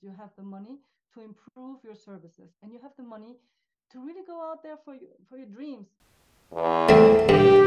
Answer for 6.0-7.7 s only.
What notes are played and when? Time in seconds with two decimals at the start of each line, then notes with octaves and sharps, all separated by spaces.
6.53 E2
6.89 A3 C4
7.29 G2 G4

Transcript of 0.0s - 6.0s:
You have the money to improve your services, and you have the money to really go out there for your for your dreams.